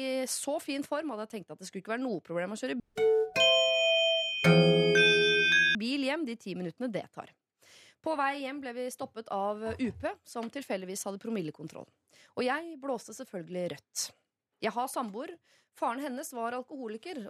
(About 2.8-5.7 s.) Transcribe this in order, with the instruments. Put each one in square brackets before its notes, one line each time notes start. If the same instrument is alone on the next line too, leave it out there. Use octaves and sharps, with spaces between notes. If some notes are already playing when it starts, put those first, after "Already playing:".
[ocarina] A4 [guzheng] F#5
[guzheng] C5 [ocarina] E5 [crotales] D#7 G7
[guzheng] E2 F3 G5 [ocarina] G#4 [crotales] C#7
[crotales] G6 D#7
G#6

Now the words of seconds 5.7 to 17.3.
bil hjem de ti minuttene det tar. På vei hjem ble vi stoppet av UP, som tilfeldigvis hadde promillekontroll. Og jeg blåste selvfølgelig rødt. Jeg har samboer. Faren hennes var alkoholiker,